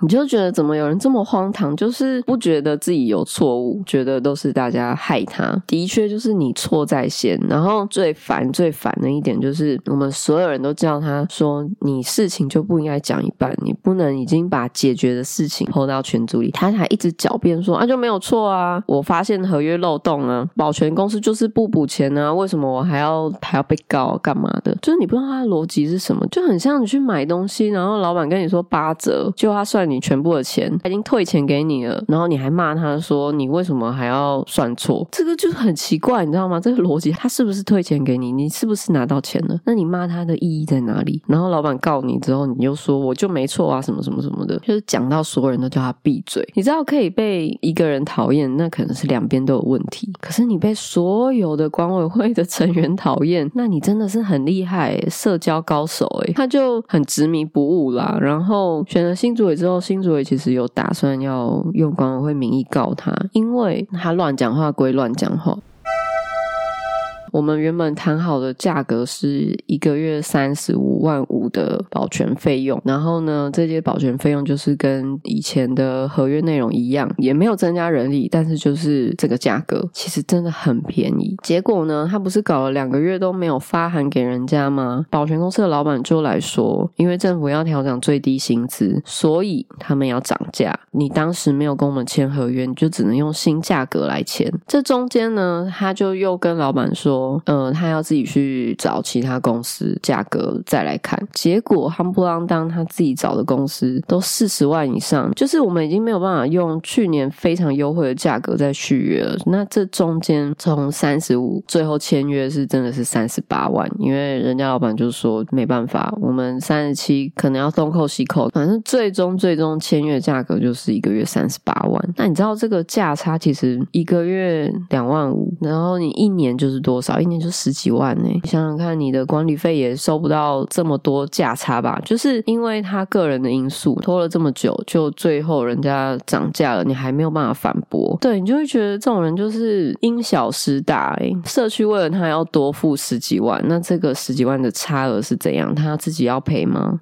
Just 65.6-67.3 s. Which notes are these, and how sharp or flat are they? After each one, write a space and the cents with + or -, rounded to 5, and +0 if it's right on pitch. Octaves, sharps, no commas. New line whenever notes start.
E5 -5 G5 -40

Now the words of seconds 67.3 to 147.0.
我们原本谈好的价格是一个月三十五万五的保全费用，然后呢，这些保全费用就是跟以前的合约内容一样，也没有增加人力，但是就是这个价格其实真的很便宜。结果呢，他不是搞了两个月都没有发函给人家吗？保全公司的老板就来说，因为政府要调整最低薪资，所以他们要涨价。你当时没有跟我们签合约，你就只能用新价格来签。这中间呢，他就又跟老板说，呃，他要自己去找其他公司价格再来看。结果夯不啷当，他自己找的公司都四十万以上，就是我们已经没有办法用去年非常优惠的价格再续约了。那这中间从三十五最后签约是真的是三十八万，因为人家老板就说没办法，我们三十七可能要东扣西扣，反正最终最终签约价格就是一个月三十八万。那你知道这个价差其实一个月两万五，然后你一年就是多少？一年就十几万呢？你想想看，你的管理费也收不到这么多价差吧？就是因为他个人的因素拖了这么久，就最后人家涨价了，你还没有办法反驳，对你就会觉得这种人就是因小失大。社区为了他要多付十几万，那这个十几万的差额是怎样？他自己要赔吗？